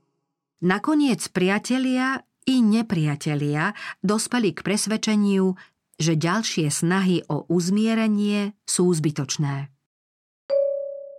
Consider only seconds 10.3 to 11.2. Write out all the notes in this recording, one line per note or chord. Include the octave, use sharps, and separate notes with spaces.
C#5 D5